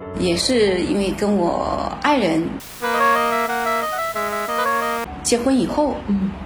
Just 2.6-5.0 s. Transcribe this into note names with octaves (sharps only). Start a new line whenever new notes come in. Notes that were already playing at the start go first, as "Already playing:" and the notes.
A#3 B4
D#5
C#5
D#5
E5
A#3 F#5
E5
D#5
F#5
E5
G#3 E5
E5
A#3 D#5
B4
C#5
D#5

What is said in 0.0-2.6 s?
也是因为跟我爱人